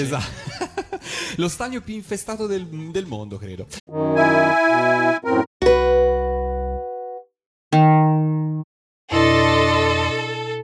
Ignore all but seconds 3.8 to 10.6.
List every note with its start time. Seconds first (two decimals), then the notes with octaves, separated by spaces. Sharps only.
3.90 F#2 D#3
4.16 E4 G#5
4.68 B2
5.24 F#2 A2 C4 A#4
5.62 C2 F#4 B4
7.73 D#3
9.11 F2 B2 D4 E4 A4 D#5 C6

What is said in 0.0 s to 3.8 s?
Esatto. Lo stagno più infestato del, del mondo, credo.